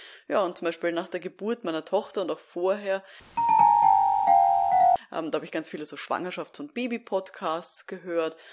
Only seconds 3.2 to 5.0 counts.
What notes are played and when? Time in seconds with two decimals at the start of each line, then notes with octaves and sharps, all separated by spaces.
3.37 A#5
3.49 A5
3.59 G#5 A#5
3.82 G5 A5
4.27 F5 G5
4.72 F#5
4.80 F5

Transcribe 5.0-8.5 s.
ähm, da habe ich ganz viele so Schwangerschafts- und Baby-Podcasts gehört.